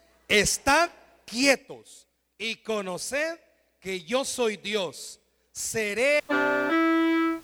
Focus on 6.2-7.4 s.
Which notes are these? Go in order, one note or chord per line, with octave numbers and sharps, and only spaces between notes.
C3 D4
E4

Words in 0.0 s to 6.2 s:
Estad quietos y conoced que yo soy Dios. Seré